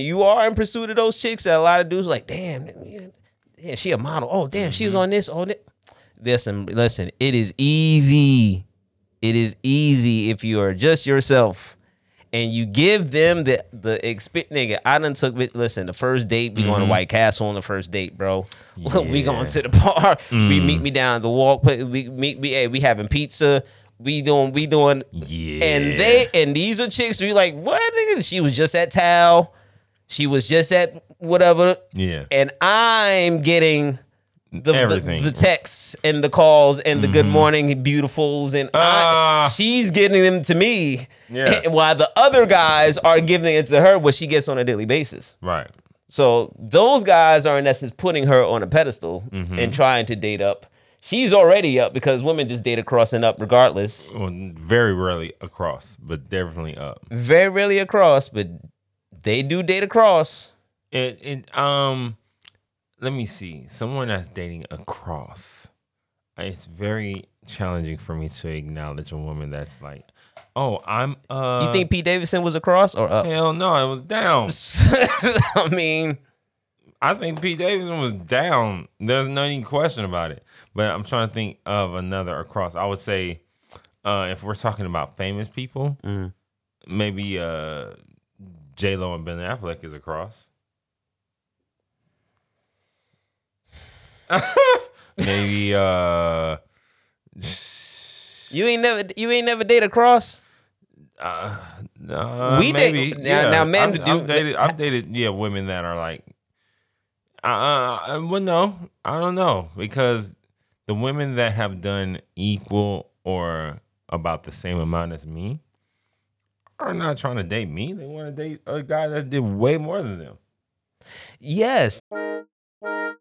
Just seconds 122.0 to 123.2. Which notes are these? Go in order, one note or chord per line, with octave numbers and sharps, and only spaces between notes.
G#3 D#4 A#4
G#3 D#4 A#4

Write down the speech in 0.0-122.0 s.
you are in pursuit of those chicks, that a lot of dudes like, damn, yeah, she a model. Oh, damn, she Mm-hmm. was on this, on it. Listen, listen, it is easy. It is easy if you are just yourself and you give them the the experience. Nigga, I done took it. Listen, the first date, we going to White Castle on the first date, bro. we Mm-hmm. Going to the bar. We Mm. meet me down the walk. We meet me. Hey, we having pizza. We doing. We doing. Yeah. And they and these are chicks. We like what? Nigga? She was just at Tao. She was just at whatever. Yeah. And I'm getting the, Everything. the, the texts and the calls and the good morning beautifuls and I, Ah. she's getting them to me Yeah. while the other guys are giving it to her what she gets on a daily basis Right. so those guys are in essence putting her on a pedestal Mm-hmm. and trying to date up she's already up because women just date across and up regardless Well, very rarely across, but definitely up. very rarely across but they do date across It, it um let me see. Someone that's dating across. It's very challenging for me to acknowledge a woman that's like, oh, I'm uh you think Pete Davidson was across or up hell no, it was down. I mean I think Pete Davidson was down. There's no any question about it. But I'm trying to think of another across. I would say uh if we're talking about famous people, Mhm. maybe uh J Lo and Ben Affleck is across. Maybe uh You ain't never you ain't never date across. Uh, uh, We date- maybe. now- now men I've, do- I've dated. I've dated. Yeah, women that are like. Uh, uh, well, no, I don't know because the women that have done equal or about the same amount as me are not trying to date me. They want to date a guy that did way more than them. Yes,